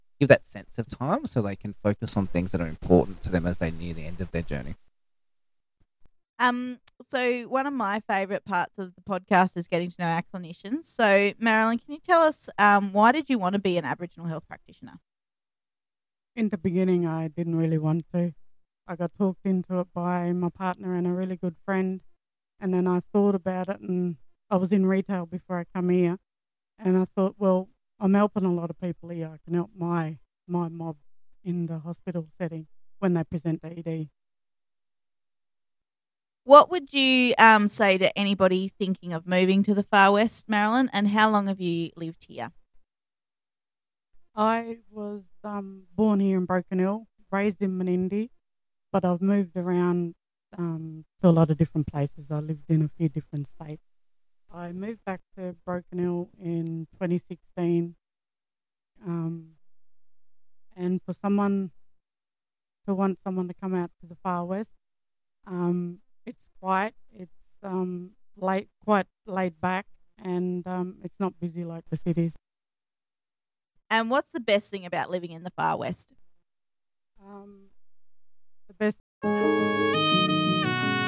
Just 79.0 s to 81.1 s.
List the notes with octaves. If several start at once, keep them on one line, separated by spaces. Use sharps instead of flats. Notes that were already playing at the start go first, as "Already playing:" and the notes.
G#3 C#5
D#4 A4
G#3
D#4 A4
D#3 D#5
F#3 A3
D#3 D#5
F#3 A3
B2 F#4
G#3 C#4